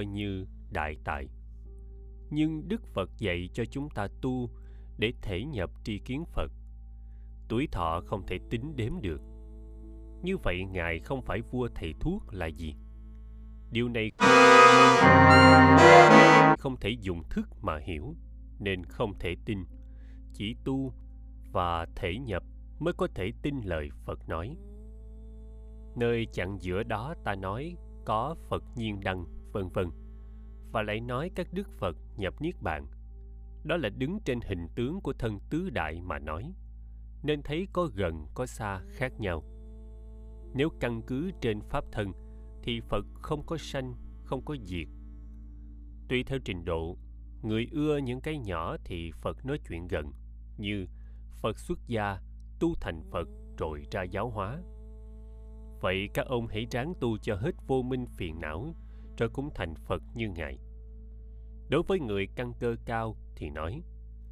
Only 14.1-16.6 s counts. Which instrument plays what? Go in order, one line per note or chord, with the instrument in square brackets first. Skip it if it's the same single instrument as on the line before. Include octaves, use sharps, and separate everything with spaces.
[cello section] C3 [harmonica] A#3 B3 B4 [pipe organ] D#6
[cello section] F#2 C3 C4 [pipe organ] D#3
[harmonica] F6
[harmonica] E4 [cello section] F4 B4 D5
[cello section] A3 C#4 E4 [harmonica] B3